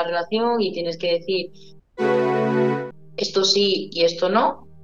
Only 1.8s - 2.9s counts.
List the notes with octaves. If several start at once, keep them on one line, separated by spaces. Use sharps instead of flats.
C#3 A3 F#4 B4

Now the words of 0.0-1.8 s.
relación, y tienes que decir,